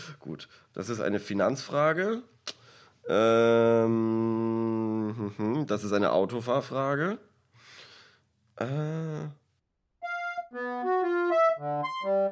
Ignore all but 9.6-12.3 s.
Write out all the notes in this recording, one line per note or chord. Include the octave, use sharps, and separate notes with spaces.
F5
B3
F#4
F4
E5
D3
C6
G3